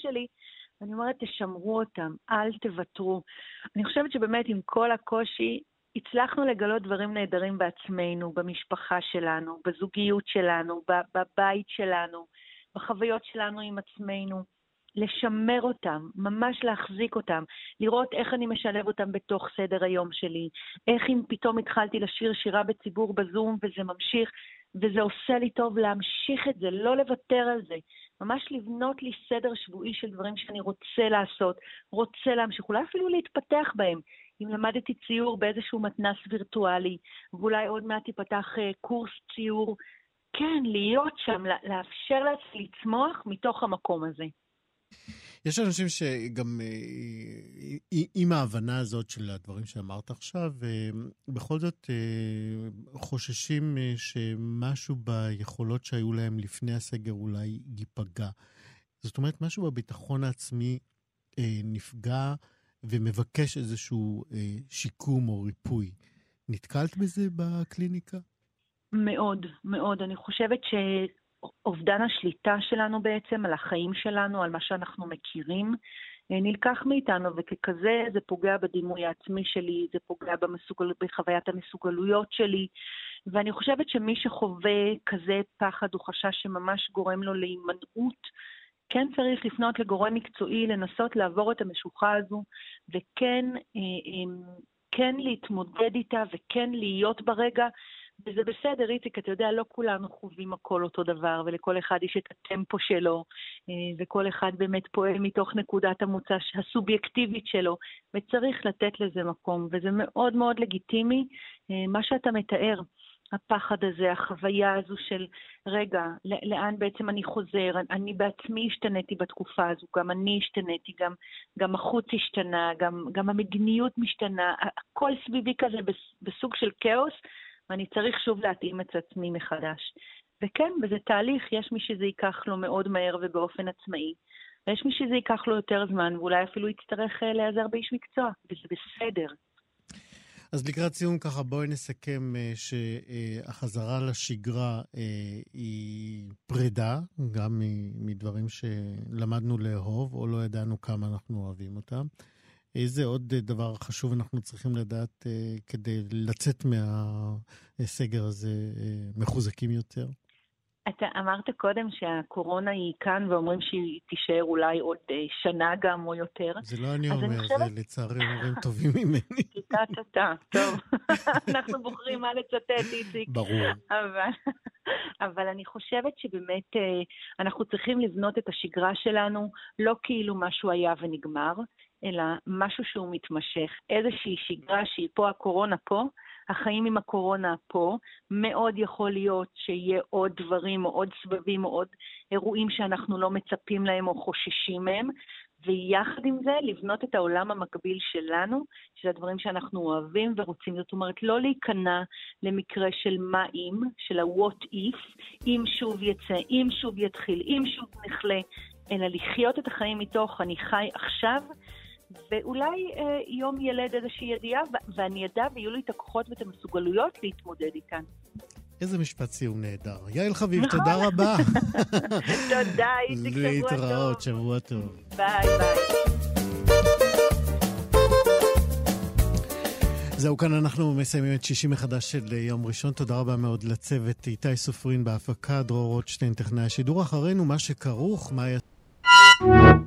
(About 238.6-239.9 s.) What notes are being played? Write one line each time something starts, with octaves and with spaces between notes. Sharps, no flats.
B5 F6
D#2 A2 F#4